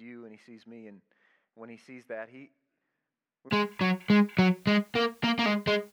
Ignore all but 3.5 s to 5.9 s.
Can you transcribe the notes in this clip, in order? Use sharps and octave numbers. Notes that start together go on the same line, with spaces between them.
G#3
F#3
G#3
F#3
G#3
A#3
A#3
A#3
G#3
G#3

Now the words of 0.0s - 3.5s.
you and he sees me. And when he sees that, he, We